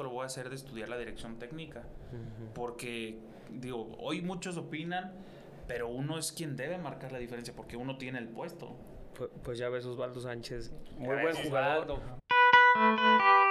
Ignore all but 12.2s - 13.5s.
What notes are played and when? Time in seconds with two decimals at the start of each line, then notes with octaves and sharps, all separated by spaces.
12.31 B4
12.53 B4
12.75 A3
12.98 B4
13.20 G4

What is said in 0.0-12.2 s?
lo voy a hacer de estudiar la dirección técnica, porque, digo, hoy muchos opinan, pero uno es quien debe marcar la diferencia porque uno tiene el puesto. Pues, pues ya ves Osvaldo Sánchez, muy buen jugador, Osvaldo.